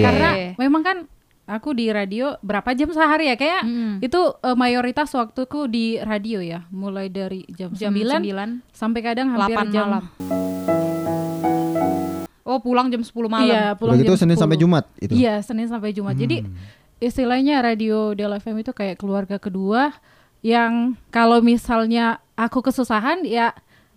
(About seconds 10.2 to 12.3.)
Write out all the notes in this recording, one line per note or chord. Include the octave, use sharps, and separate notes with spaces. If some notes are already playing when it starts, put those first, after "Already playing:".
Already playing: F#2
F#2 E5
E3 E5
E3 E5
E3 F#5
E5
F#2 F#5